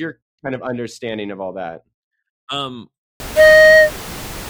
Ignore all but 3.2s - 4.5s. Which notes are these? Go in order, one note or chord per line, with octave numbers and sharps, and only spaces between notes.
D#5